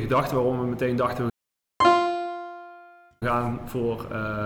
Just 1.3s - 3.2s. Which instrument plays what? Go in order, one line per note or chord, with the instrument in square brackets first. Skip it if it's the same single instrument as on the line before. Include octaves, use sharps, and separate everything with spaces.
[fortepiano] F4 C6